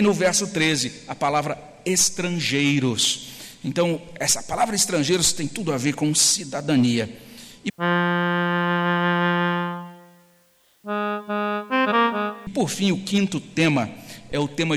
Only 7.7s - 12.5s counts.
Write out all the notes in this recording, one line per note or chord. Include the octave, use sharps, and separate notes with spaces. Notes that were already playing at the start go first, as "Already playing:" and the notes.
F3
G#3
G#3
C4
G#3
A#3
G#3